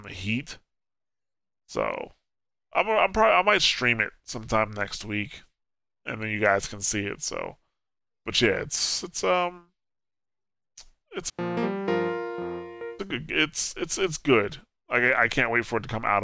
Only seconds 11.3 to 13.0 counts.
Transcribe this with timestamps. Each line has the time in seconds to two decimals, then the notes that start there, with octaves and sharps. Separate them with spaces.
11.39 A#2 F3
11.57 A#3
11.63 G3
11.88 G2 F3 F4 A#4
12.38 F2 F3
12.81 A#4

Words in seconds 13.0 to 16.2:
a good it's it's it's good. Like I, I can't wait for it to come out